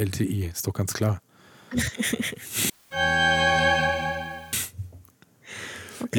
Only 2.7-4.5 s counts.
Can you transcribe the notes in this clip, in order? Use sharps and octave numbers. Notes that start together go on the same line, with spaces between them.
E2 C#5 G5 G#5 G6